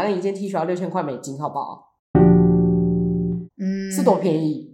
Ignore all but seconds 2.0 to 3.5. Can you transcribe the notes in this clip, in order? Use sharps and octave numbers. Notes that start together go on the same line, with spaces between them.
D2 A#2 F3 D4 F#4 G4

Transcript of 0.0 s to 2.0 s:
那一件 T 恤要六千块美金，好不好？